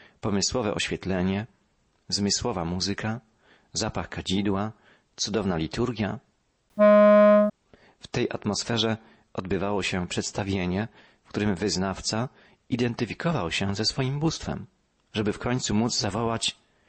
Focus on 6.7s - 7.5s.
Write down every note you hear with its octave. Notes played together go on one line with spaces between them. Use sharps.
G#3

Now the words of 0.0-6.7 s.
pomysłowe oświetlenie, zmysłowa muzyka, zapach kadzidła, cudowna liturgia.